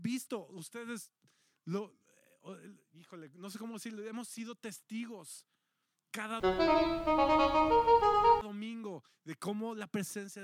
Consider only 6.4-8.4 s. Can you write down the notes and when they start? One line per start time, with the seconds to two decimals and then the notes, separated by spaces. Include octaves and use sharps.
6.43 F#3
6.59 E4
6.67 D#4
6.74 E4
7.07 D#4
7.18 C#4
7.28 D#4
7.39 C#4
7.54 D#4
7.70 A#4
7.87 A#4
8.02 G#4
8.13 G#4
8.24 A#4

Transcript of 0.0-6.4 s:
visto, ustedes, lo, eh, híjole, no sé cómo decirlo, hemos sido testigos cada